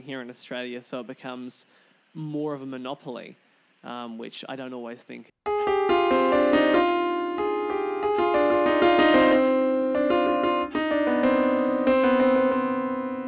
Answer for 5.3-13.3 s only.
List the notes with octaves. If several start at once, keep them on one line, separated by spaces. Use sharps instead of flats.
G#4
G4
F4
C4
D4
D#4
F4
G#4
G4
G#4
F4
D4
F4
D#4
F4
D#4
C4
C4
D4
F4
F4
F4
D#4
D4
B3
C4
C4
B3
C4
B3
C4